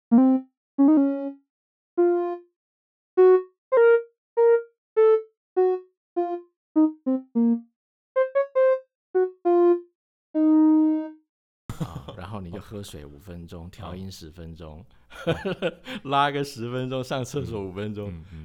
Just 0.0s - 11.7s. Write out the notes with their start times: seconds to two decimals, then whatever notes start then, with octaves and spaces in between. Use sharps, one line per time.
0.11 A#3
0.18 C4
0.78 C#4
0.88 D#4
0.97 C#4
1.97 F4
3.17 F#4
3.72 C5
3.77 A#4
4.37 A#4
4.96 A4
5.56 F#4
6.16 F4
6.76 D#4
7.06 C4
7.35 A#3
8.16 C5
8.35 C#5
8.55 C5
9.15 F#4
9.45 F4
10.34 D#4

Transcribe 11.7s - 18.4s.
然后你就喝水五分钟，调音十分钟，拉个十分钟，上厕所五分钟。